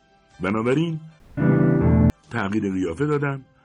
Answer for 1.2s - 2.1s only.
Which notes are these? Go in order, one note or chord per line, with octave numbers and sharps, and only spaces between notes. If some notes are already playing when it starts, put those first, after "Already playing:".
C#3 E3 G3 B3 D4
E2 B2 A3 D4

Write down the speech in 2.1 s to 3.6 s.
تغییر قیافه دادم